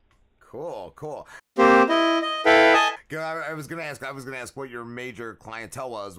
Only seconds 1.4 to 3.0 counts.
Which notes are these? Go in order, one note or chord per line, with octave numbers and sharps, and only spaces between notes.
A#3 C4 G4 C5
E4 D#5
D#5
E4 A4 B4 E5 F5 G5
D#5 G#5 A5 D#6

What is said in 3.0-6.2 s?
I, was gonna ask. I was gonna ask what your major clientele was.